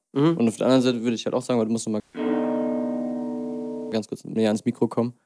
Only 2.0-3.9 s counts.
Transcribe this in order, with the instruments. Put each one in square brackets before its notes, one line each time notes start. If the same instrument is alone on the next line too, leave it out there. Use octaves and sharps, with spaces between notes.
[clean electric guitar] E2 D3 D#4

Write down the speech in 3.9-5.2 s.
ganz kurz näher ans Mikro kommen.